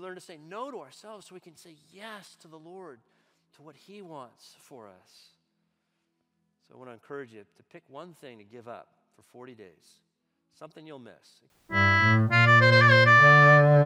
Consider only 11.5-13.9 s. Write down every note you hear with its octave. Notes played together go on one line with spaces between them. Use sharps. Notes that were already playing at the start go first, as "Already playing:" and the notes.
G2 E4
A2
A#2 F4
D5
C5
C5
D5
C5
D5
D3